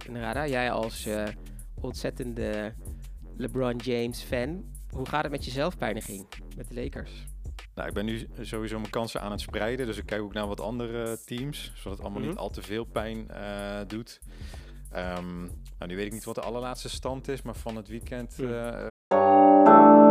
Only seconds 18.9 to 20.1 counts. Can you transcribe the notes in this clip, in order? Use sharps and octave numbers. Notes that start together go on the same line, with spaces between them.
G2 C#5 A#5
E3 A3 D4